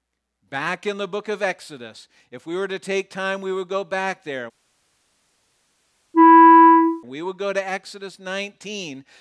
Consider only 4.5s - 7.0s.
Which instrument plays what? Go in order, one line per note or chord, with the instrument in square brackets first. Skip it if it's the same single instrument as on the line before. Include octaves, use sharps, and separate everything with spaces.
[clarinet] E4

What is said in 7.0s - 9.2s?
We would go to Exodus 19,